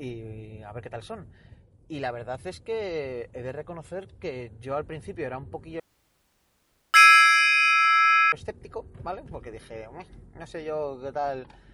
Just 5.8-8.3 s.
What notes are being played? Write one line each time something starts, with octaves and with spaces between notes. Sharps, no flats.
E6 G#6 C7 D7 D#7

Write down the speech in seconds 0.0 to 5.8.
a ver qué tal son. Y la verdad es que he de reconocer que yo al principio era un poquillo